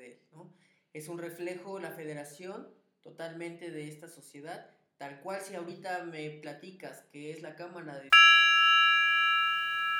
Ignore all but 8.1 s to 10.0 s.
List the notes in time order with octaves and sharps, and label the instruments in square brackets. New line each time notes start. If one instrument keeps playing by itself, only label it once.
[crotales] E6 G#6 D7 F7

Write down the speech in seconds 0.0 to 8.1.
de él, ¿no? Es un reflejo, la federación, totalmente de esta sociedad, tal cual si ahorita me platicas que es la Cámara de